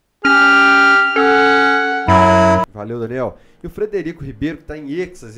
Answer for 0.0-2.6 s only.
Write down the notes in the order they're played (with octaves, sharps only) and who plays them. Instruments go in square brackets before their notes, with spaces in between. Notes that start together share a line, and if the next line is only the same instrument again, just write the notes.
[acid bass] C#4 [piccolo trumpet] G4 [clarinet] F6
[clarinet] C#4 [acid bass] A4 [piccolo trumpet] F#5
[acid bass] F#2 [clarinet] F#3 [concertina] E4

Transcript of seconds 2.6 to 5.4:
Valeu, Daniel. E o Frederico Ribeiro, que está em Exas.